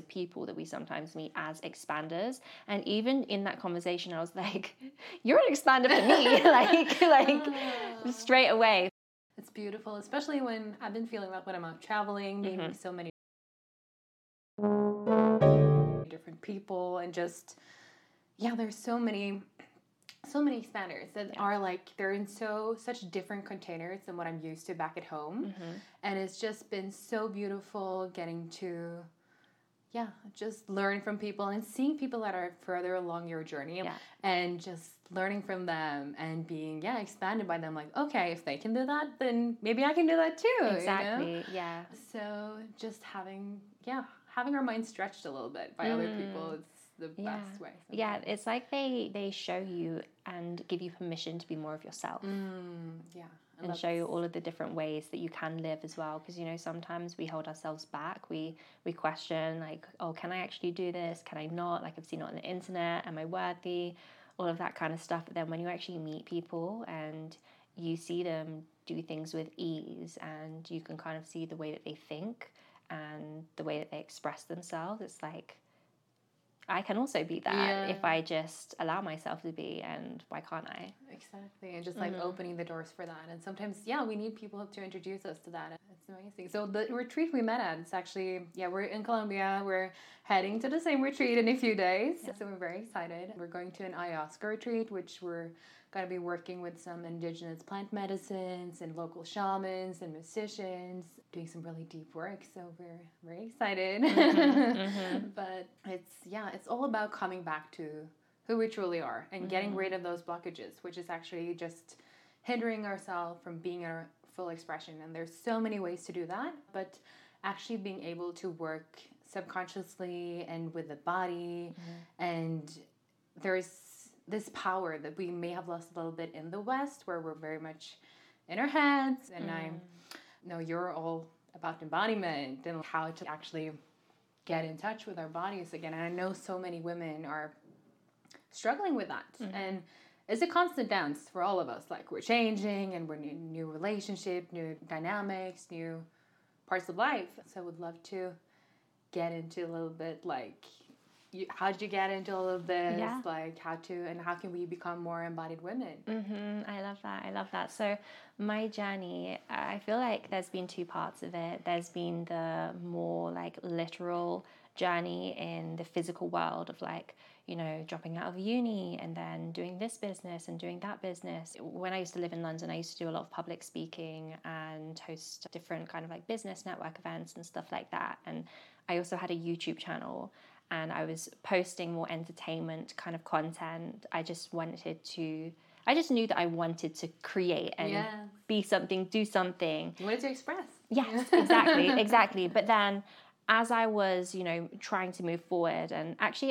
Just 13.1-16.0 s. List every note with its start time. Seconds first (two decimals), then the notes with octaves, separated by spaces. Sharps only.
14.58 G#3
15.07 A3 B4
15.41 C#2 D3 G4 C#5 D#5
15.72 A#1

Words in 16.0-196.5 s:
different people, and just yeah, there's so many, so many expanders that are like they're in so such different containers than what I'm used to back at home, Mm-hmm. and it's just been so beautiful getting to. Yeah, just learn from people and seeing people that are further along your journey Yeah. and just learning from them and being, yeah, expanded by them. Like, okay, if they can do that, then maybe I can do that too. you know? Exactly. Yeah. So just having yeah, having our minds stretched a little bit by other people is the Mm. Yeah. best way. Yeah, it's like they they show you and give you permission to be more of yourself. Yeah. and show you all of the different ways that you can live as well because you know sometimes we hold ourselves back we we question like oh can i actually do this can i not like i've seen it on the internet am i worthy all of that kind of stuff but then when you actually meet people and you see them do things with ease and you can kind of see the way that they think and the way that they express themselves it's like i can also be that Yeah. if i just allow myself to be and why can't i Exactly. And just like Mm-hmm. opening the doors for that. And sometimes, yeah, we need people to introduce us to that. It's amazing. So the retreat we met at, it's actually, yeah, we're in Colombia. We're heading to the same retreat in a few days. So we're very excited. We're going to an ayahuasca retreat, which we're going to be working with some indigenous plant medicines and local shamans and musicians, doing some really deep work. So we're very excited. Mm-hmm. Mm-hmm. but it's, yeah, it's all about coming back to who we truly are and getting mm-hmm. rid of those blockages, which is actually just hindering ourselves from being our full expression. And there's so many ways to do that, but actually being able to work subconsciously and with the body mm-hmm. and there's this power that we may have lost a little bit in the west where we're very much in our heads and i mm. know you're all about embodiment and how to actually get in touch with our bodies again. And i know so many women are struggling with that mm-hmm. and it's a constant dance for all of us like we're changing and we're in new relationship new dynamics new parts of life so i would love to get into a little bit like you, how did you get into all of this? Yeah. Like how to and how can we become more embodied women? Mm-hmm. I love that. I love that. So, my journey, I feel like there's been two parts of it. There's been the more like literal journey in the physical world of like, you know, dropping out of uni and then doing this business and doing that business. When I used to live in London, I used to do a lot of public speaking and host different kind of like business network events and stuff like that. And I also had a YouTube channel and I was posting more entertainment kind of content. I just wanted to I just knew that I wanted to create and Yeah. be something, do something. You wanted to express. Yes, exactly, exactly. But then as I was, you know, trying to move forward and actually